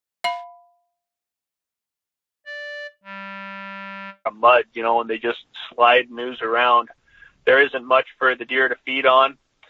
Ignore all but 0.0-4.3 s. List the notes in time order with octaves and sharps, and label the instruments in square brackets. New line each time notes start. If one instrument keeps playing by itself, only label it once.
[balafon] F5 B5
[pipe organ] D5
G3